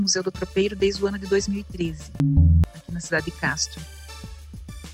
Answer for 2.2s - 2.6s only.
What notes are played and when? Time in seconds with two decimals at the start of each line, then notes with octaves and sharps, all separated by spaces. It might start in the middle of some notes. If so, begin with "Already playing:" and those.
Already playing: D3 C#4
2.37 E2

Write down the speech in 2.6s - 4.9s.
aqui na cidade de Castro.